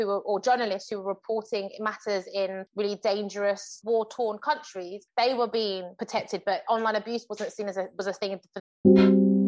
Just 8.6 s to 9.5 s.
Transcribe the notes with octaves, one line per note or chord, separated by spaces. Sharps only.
G3 C4 F#4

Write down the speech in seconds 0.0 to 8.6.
were or journalists who were reporting matters in really dangerous war torn countries. They were being protected but online abuse wasn't seen as a was a thing for